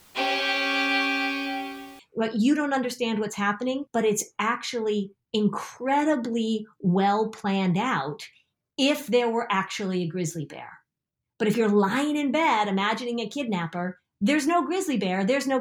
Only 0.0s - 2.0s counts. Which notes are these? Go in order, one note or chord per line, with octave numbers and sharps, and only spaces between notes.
C#4 G4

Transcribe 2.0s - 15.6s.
well, you don't understand what's happening, but it's actually incredibly well planned out if there were actually a grizzly bear. But if you're lying in bed imagining a kidnapper, there's no grizzly bear, there's no